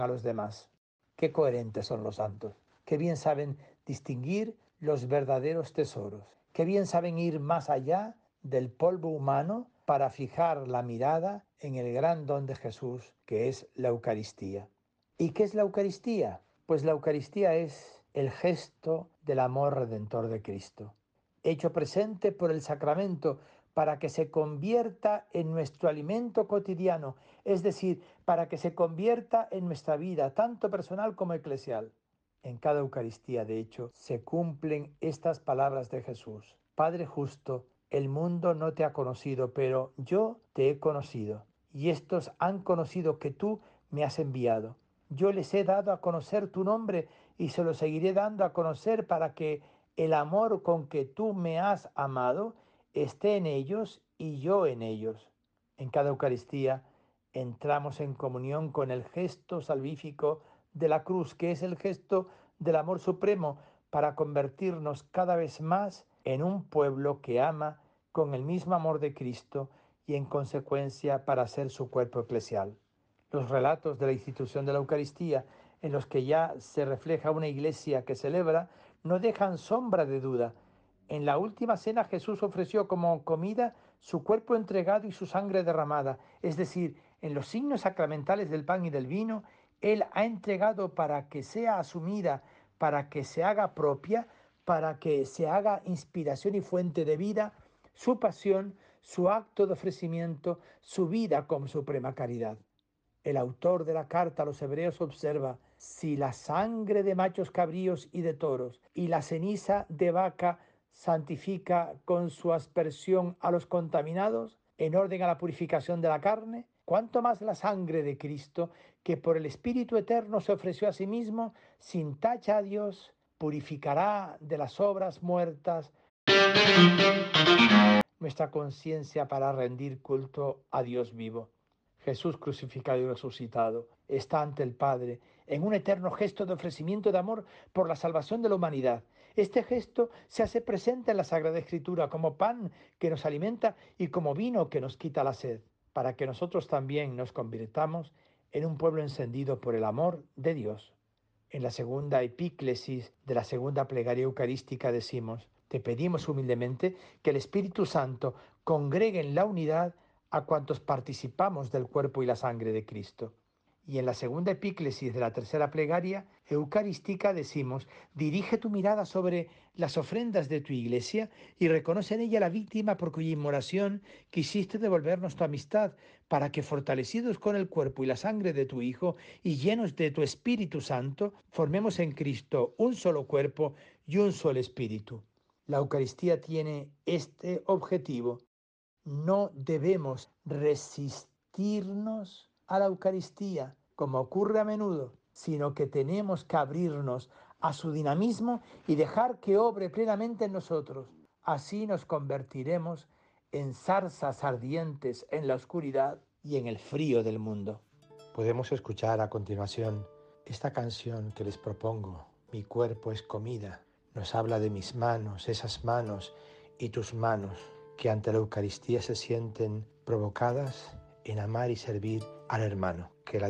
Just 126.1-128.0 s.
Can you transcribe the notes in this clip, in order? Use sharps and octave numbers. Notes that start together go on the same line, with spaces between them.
G3
G#3
G3
F3
G3
D#3
F3
A#2
G#2